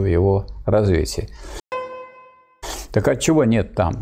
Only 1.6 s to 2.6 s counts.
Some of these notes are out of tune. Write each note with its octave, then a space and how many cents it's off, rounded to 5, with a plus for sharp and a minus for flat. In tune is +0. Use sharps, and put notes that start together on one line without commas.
C5 -40